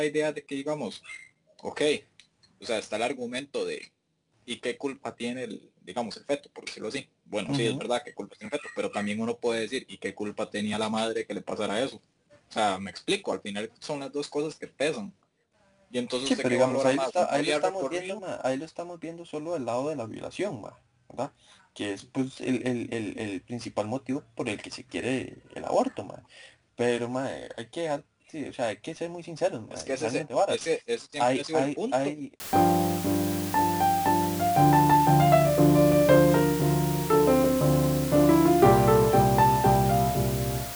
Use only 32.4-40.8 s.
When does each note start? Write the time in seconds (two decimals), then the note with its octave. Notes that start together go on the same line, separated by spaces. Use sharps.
32.53 G2 F3 G5
33.04 G2 F3
33.54 G2 F3 A5
33.80 G5
34.05 G2 F3 A5
34.40 F5
34.56 D2 D3 F3 G5
34.73 A5
34.90 A5
35.07 D2 D3 F3 G5
35.20 F5
35.32 E5
35.45 D5
35.58 D2 D3 F3
35.75 D5
35.92 D5
36.08 D2 D3 F3 C5
36.34 A#4
36.59 D2 D3 F3
37.10 D2 D3 F3 A4
37.27 C4
37.44 C4
37.61 D2 D3 F3 C4
38.12 D2 D3 F3 D4
38.29 E4
38.45 F4
38.62 C2 A#2 G3 G4
38.88 A4
39.13 C2 A#2 G3 G5
39.38 A5
39.64 C2 A#2 G3 G5
39.89 F5
40.15 C2 A#2 G3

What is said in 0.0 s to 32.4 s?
la idea de que, digamos, ok, o sea, está el argumento de ¿y qué culpa tiene el, digamos, el feto, por decirlo así? Bueno, sí, es verdad que culpa tiene el feto, pero también uno puede decir, ¿y qué culpa tenía la madre que le pasara eso? O sea, me explico, al final son las dos cosas que pesan. Y entonces sí, pero digamos, ahí, está, ahí, lo estamos viendo, ahí lo estamos viendo solo del lado de la violación, ¿verdad? Que es pues el, el, el, el, principal motivo por el que se quiere el aborto, ma. Pero ma, hay que o sea, hay que ser muy sinceros. Es que ese, ese, ese hay, hay,